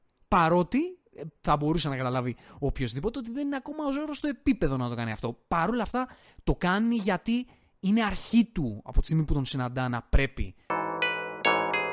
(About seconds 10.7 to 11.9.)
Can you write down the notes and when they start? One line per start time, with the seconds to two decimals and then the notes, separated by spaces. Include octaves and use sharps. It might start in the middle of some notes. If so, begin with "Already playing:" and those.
Already playing: A1 G#2 E3 A4
11.02 B4
11.45 A1 G#2 E3 C#5
11.74 G#4